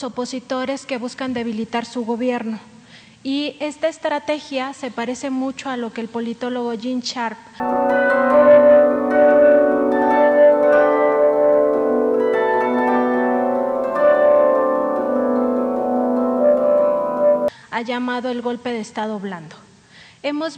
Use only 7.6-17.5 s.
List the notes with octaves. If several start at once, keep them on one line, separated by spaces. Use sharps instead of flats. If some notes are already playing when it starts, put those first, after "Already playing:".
Already playing: F#3 B3 E5 A5
F#2
F#2 B4 B5
B3 C4 C5
D3 D4 D5
F#2
B3
F#3
D3 F#4 F#5
F#2
B3
F#3
A3 A5
G5
D3 A4 A5
D3
C4
F#5
A3 G4 G5
D3
D3
C4
A3
B2
B2
E4
B5
A3 A4 A5
B2
A4 A5
B2 A5
G4 G5
E4
F#3
C3
C3
A3
C5
F#3 D4 D5
C3
C3
A3
F#3
B2
E4
C4
F#3
B2
E4
C4
G3
E3
E3
B3
G3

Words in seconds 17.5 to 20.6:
ha llamado el golpe de Estado blando. Hemos